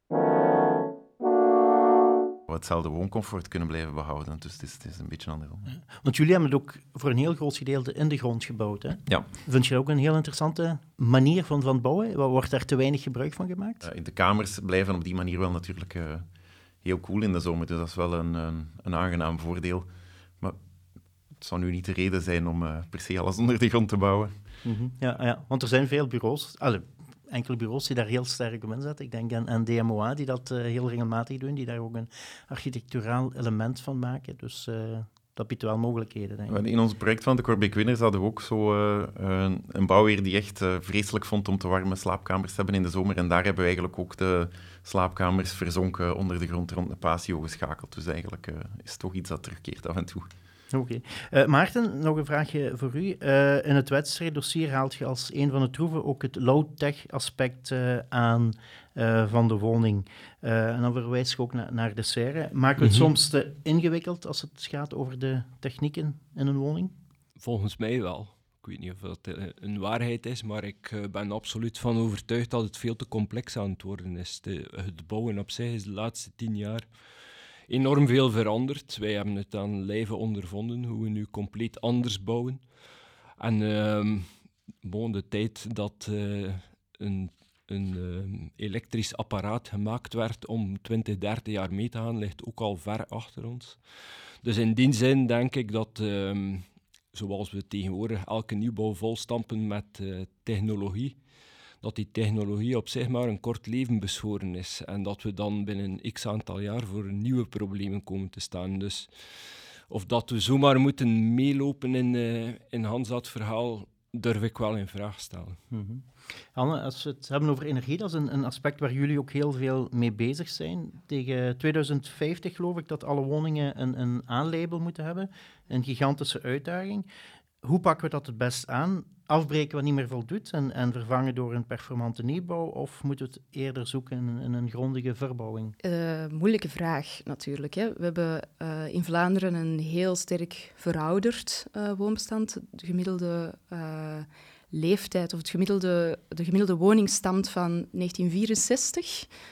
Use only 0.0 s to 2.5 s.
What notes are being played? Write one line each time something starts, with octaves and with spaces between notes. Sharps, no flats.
D#3 F3 F#3 A3 B3 C#4
A3 A#3 D4 F#4